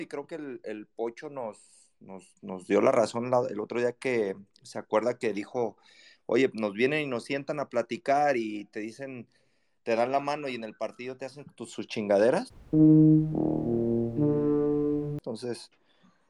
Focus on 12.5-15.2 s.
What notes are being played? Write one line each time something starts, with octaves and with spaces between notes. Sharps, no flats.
D#3
D#1
A#2
D3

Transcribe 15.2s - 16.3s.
Entonces,